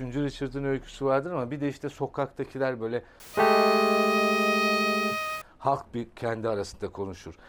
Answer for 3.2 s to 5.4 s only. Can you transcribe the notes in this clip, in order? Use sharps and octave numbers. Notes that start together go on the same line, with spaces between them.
G#3 A3 G4 D#5